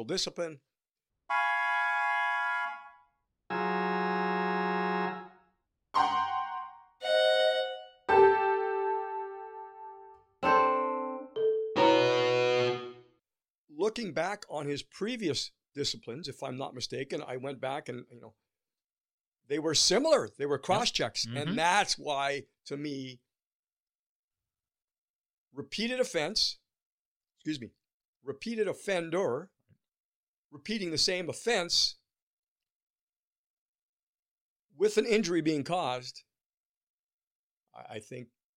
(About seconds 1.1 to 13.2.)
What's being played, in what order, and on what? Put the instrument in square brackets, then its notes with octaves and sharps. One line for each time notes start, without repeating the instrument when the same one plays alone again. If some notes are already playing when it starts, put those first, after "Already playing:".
[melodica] F5 G#5 B5 C#6
[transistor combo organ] F#3 F4 G#4 G#5 A#5 E6
[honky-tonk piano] F#5 G5 A#5 C6 C#6
[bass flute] C5 [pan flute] D#5 [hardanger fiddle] F#5
[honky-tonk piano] G4 A4 A5
[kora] C4 D4 A4 C5
[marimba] A4
[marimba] E4 C#5 A#5 [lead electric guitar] F#4 B4